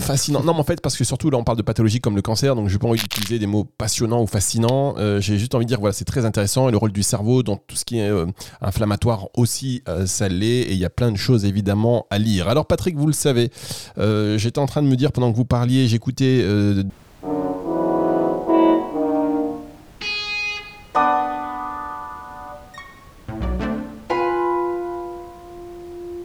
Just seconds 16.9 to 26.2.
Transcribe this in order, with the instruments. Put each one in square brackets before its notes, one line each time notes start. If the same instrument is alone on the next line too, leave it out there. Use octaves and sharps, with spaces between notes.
[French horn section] F#2 D3
G#2 C#3 E3 F#3 B3 B4
F#3 G#3 A#3 C4 E4 F#4
D#3 A#3 D4
[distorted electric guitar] G#4
[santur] B3 D4 D#6
[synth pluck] C#6 A#6
A2
B1 F#3 D5
D3 A3 C4 D4
[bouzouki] F4 B4 G#5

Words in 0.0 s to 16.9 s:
Fascinant. Non, mais en fait, parce que surtout là, on parle de pathologie comme le cancer, donc je n'ai pas envie d'utiliser des mots passionnants ou fascinants. J'ai juste envie de dire, voilà, c'est très intéressant et le rôle du cerveau dans tout ce qui est euh, inflammatoire aussi, euh, ça l'est. Et il y a plein de choses évidemment à lire. Alors Patrick, vous le savez, euh, j'étais en train de me dire pendant que vous parliez, j'écoutais,